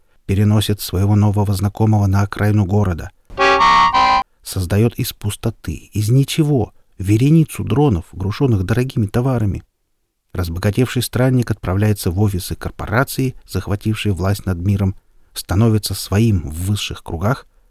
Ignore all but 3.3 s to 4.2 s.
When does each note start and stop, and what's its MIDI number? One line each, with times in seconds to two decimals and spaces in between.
3.40 3.54 61
3.40 3.54 67
3.40 3.54 73
3.60 3.86 82
3.60 3.86 85
3.60 3.86 86
3.94 4.17 79
3.94 4.17 83
3.94 4.17 84